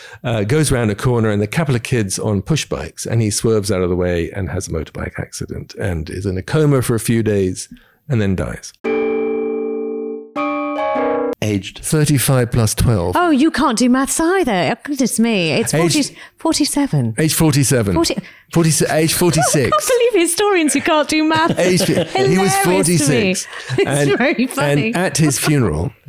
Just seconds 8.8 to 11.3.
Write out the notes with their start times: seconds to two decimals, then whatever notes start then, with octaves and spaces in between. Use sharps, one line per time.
8.84 A#3 D4 G4 A4 D7
10.36 D4 D5 C#6 D#6 D7
10.76 C#5 D#5 G#5 C#6
10.95 C4 D4 A#4 B4 D5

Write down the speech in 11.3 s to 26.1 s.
Aged. 35 plus 12. Oh, you can't do maths either. Oh, goodness me. It's 40, Age- 47. Age 47. 40 40 age 46. I can't believe historians who can't do maths. Age, he was Hilarious to me. 46. It's very funny. And at his funeral,